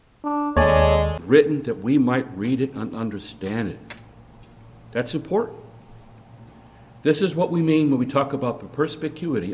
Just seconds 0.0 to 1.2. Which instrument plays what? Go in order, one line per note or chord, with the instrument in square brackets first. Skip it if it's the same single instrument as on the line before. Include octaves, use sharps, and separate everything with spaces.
[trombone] D4
[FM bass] D#2 [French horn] G#3 [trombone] A4 [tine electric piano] C#5 D5 G#5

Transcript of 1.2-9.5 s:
written that we might read it and understand it. That's important. This is what we mean when we talk about the perspicuity